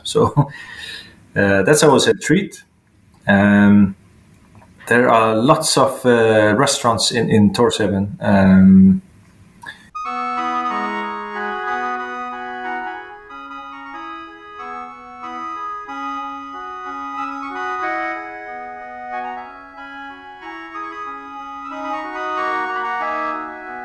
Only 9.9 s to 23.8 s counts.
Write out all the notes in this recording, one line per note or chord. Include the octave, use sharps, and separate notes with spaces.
D#6
B3 C#6 E6
E4 B5 D#6
D#6
G#3 A#5 C#6
G#4
F#4 G#5 B5
B3 B5 D#6
B3 B5 D#6
F#4 G#5 B5
E4 F#5 A#5
G#5 B5
G#4
C#4 B5 D#6
B5 D#6
C#4
A#5 C#6
C#6
E4 B5 D#6
G#4
B3 C#6 E6
B3
E4 B5 D#6
G#4
C#4 B5 D#6
C#4
F#4
C#4
C#4 E6
D#6
C#6
F#4 B5 D#6
E4 D#5 F#5
G#4
B3
B3
F#4 G#5
A#5
E5 G#5
C#4
C#4 G#5 B5
F#4
E4 A#5 C#6
G#4 D#6
C#6
B5 D#6
C#4
C#4
E6
D#4 B5 D#6
B5
A#5 C#6
F#4
B5 D#6
A#3 A#5 C#6
A#3 A#5
B5
F#5 A#5
D#4 E5 G#5
F#4
B3